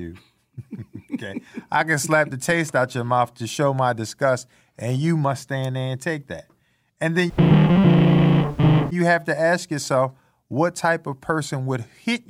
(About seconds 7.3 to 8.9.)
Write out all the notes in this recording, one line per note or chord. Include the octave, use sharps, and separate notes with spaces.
D3 F3
D#3 G3
F3
G3
D3 F3
D3
C3 D#3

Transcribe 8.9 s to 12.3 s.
you have to ask yourself, what type of person would hit